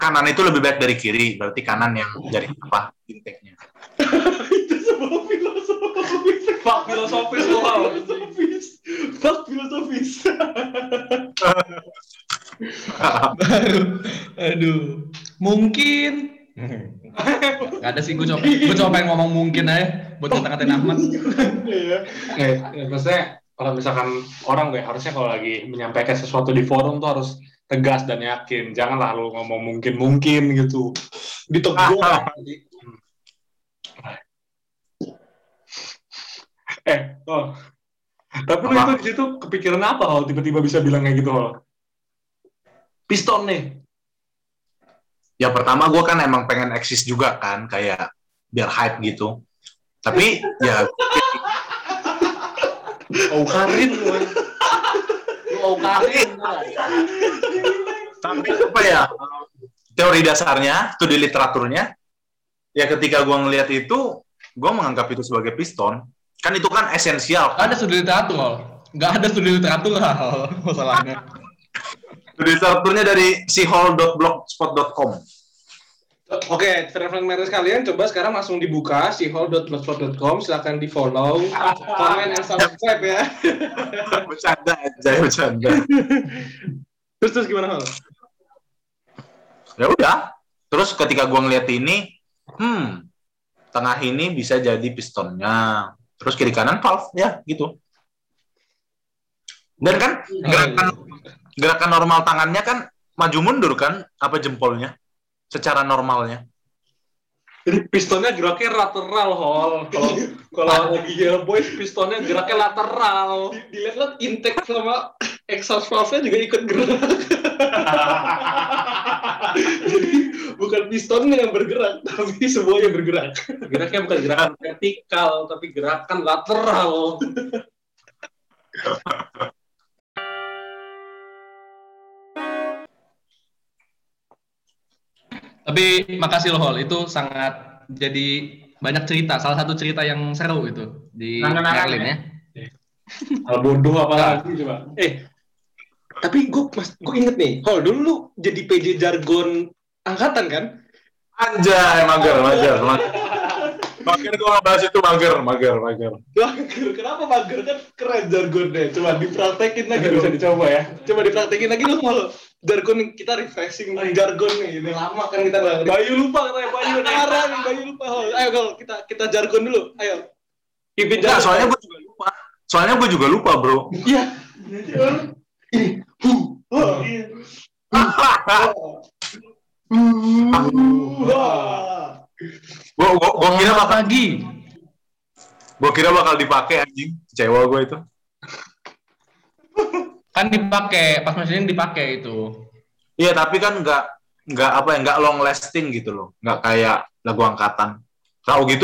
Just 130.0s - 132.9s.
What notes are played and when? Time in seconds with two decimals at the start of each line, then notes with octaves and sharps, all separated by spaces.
130.17 G4 D5 F5
132.37 C#4 D#4 F#4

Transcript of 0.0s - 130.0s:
kanan itu lebih baik dari kiri berarti kanan yang jari apa intake-nya Itu sebuah filosofis. Fuck filosofis. Filosofis. Fuck filosofis. Baru. Aduh. Mungkin. Gak ada sih gue coba gue coba pengen ngomong mungkin aja buat kata-katain Ahmad. Iya. Ya, maksudnya kalau misalkan orang gue harusnya kalau lagi menyampaikan sesuatu di forum tuh harus tegas dan yakin. Janganlah lu ngomong mungkin-mungkin gitu. Ditegur. Eh, oh. Tapi lu itu di situ kepikiran apa Hal? Tiba-tiba bisa bilang kayak gitu? Piston nih. Ya pertama gue kan emang pengen eksis juga kan kayak biar hype gitu tapi ya Oh, karin oh, karin. tapi apa ya teori dasarnya itu di literaturnya ya ketika gue ngelihat itu gue menganggap itu sebagai piston kan itu kan esensial Gak ada studi literatur Hol. Gak ada studi literatur Hol. Masalahnya. Literaturnya dari sihol.blogspot.com Oke, friend-friend sekalian, coba sekarang langsung dibuka sihol.blogspot.com, silakan di follow, komen, dan subscribe ya. bercanda aja bercanda. Terus terus gimana hal? ya udah. Terus ketika gue ngeliat ini hmm tengah ini bisa jadi pistonnya. Terus kiri kanan valve ya gitu dan kan gerakan gerakan normal tangannya kan maju mundur kan apa jempolnya secara normalnya Jadi pistonnya geraknya lateral, Hol. Kalau kalau lagi Yellow Boys pistonnya geraknya lateral. Dilihat-lihat intake sama exhaust valve-nya juga ikut gerak. Jadi bukan pistonnya yang bergerak, tapi semuanya bergerak. Geraknya bukan gerakan vertikal, tapi gerakan lateral.